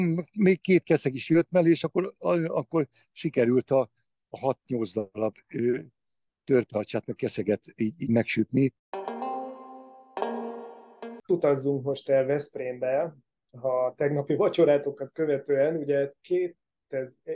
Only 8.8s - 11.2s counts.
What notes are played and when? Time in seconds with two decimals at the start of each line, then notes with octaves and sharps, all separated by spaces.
8.93 G3
9.08 A#3
9.22 C4
10.17 G3
10.22 A#3
11.02 A#3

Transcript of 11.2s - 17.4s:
Utazzunk most el Veszprémbe, ha tegnapi vacsorátokat követően, ugye két, ez,